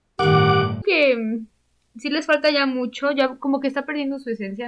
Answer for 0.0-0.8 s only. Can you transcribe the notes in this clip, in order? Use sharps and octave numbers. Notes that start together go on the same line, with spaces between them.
G1 A2 D#3 G4 A#4 F#5 D6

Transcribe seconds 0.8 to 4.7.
que sí les falta ya mucho, ya como que está perdiendo su esencia,